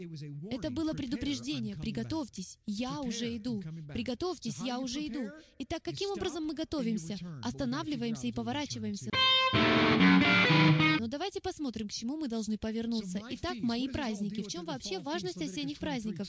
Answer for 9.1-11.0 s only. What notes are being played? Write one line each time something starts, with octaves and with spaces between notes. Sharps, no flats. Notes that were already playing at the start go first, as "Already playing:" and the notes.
C5
D#2 A3
F#2
D4 F5
D#3 B4
D#4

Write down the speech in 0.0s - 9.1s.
Это было предупреждение. Приготовьтесь, я уже иду. Приготовьтесь, я уже иду. Итак, каким образом мы готовимся? Останавливаемся и поворачиваемся.